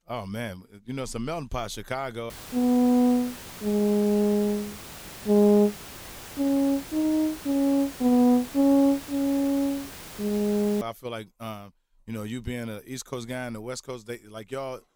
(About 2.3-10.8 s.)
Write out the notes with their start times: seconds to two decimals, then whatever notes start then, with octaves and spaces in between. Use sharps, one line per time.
2.54 B3
3.63 G#3
5.27 G#3
6.38 C#4
6.92 D#4
7.46 C#4
8.01 B3
8.55 C#4
9.10 C#4
10.20 G#3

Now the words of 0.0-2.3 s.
Oh man, you know it's a melting pot. Chicago.